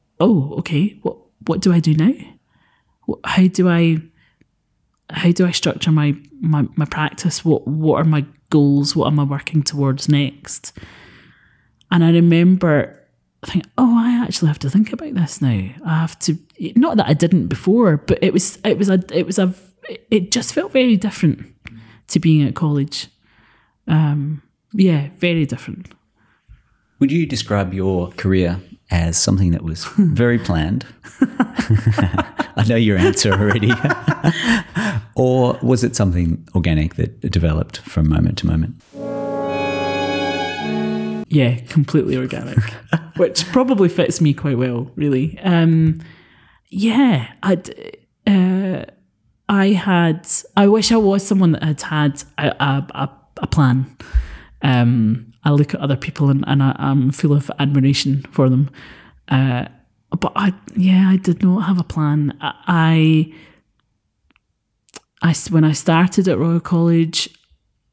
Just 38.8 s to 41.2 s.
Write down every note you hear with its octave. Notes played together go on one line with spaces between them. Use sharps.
F2 A#2 G#3 A#3 C#4
G2 D3 F#5 G#5
D#3 A3 F#4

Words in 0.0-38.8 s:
Oh, okay. What what do I do now? How do I how do I structure my, my, my practice? What what are my goals? What am I working towards next? And I remember I think, oh, I actually have to think about this now. I have to. Not that I didn't before, but it was it was a it was a it just felt very different to being at college. Um, yeah, very different. Would you describe your career as something that was very planned? I know your answer already. or was it something organic that developed from moment to moment?